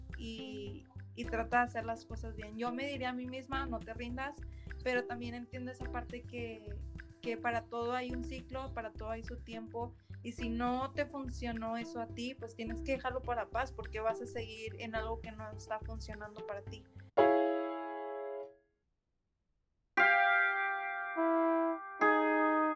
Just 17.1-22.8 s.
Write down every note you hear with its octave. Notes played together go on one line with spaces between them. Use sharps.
E4 G#4 C#5 F5
G4 F5
E4
D#4 G#4